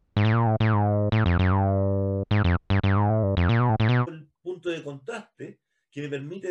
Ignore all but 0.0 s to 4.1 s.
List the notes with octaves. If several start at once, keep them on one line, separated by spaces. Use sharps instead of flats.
G#2
A2
A#2
A2
A2
G#2
A2
F2
F#2
G2
G#2
F2
G2
G2
G#2
A2
G2
F2
A#2
B2
A2
A2
B2